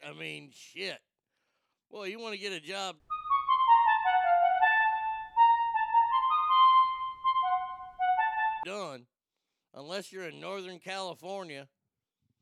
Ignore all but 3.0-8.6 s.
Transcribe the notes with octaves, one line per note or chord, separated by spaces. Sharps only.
D#6
C#6
C6
A#5
A5
F#5
F5
F#5
F#5
A5
A#5
A5
A#5
C6
D#6
C6
C6
F#5
F#5
A5
A5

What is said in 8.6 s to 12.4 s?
done, unless you're in Northern California